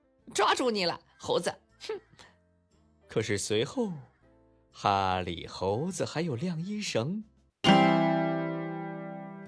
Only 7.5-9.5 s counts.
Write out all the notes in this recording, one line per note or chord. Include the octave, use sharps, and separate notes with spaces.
E3 G3 C4 C6 F7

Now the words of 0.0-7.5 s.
：“抓住你了，猴子！”哼！可是随后，哈利、猴子还有晾衣绳